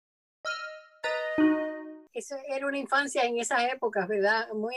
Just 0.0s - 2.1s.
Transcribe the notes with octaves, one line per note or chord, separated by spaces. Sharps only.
D#5 E6 F6
B4 D#5 A#5 A6
D#4 F#4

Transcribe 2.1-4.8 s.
eso era una infancia en esas épocas, ¿verdad? Muy